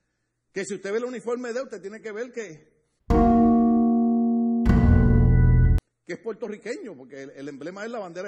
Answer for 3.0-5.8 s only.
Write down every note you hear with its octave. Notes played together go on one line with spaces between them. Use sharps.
A#3 D#4 F#4
E1 B1 F2 B2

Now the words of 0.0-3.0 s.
Que si usted ve el uniforme de él, usted tiene que ver que,